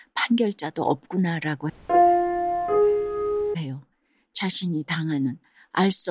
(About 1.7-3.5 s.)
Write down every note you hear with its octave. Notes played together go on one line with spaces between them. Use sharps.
F4
G#4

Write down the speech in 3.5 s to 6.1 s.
해요. 자신이 당하는 알수